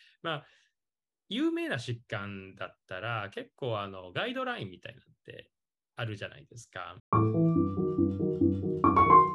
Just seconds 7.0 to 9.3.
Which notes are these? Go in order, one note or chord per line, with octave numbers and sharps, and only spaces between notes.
A2 D6
E3
G2
D#3 F#3
G2
D#3 F#3
G2
D#3 F#3
G2 D6
C#6
D#3 F#3 C6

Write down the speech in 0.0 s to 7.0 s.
まあ、有名な疾患だったら結構あのガイドラインみたいなのってあるじゃないですか。